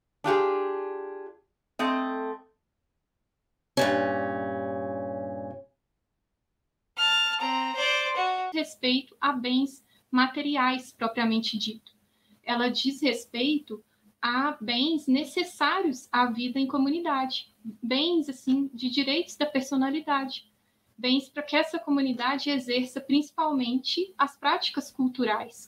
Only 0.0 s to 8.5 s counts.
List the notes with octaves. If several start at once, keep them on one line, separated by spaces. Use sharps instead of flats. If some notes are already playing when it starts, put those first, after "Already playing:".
D4 F4 G4 G#4
A3 C4 D#5
G2 A#2 C#4
A5 F6
C4 A#5
C5 D5
F#4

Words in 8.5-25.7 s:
respeito a bens materiais propriamente dito. Ela diz respeito a bens necessários à vida em comunidade, bens assim de direitos da personalidade, bens para que essa comunidade exerça principalmente as práticas culturais,